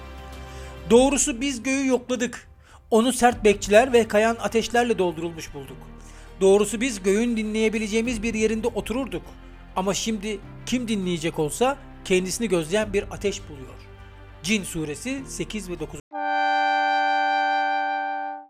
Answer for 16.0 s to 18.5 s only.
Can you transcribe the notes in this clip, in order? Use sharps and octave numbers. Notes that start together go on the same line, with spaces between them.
D4 G5